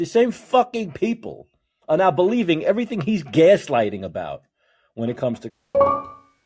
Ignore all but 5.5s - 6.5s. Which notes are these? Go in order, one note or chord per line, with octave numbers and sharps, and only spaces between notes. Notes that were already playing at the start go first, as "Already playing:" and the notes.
C#5
C#6
D6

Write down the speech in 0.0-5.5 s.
The same fucking people are now believing everything he's gaslighting about when it comes to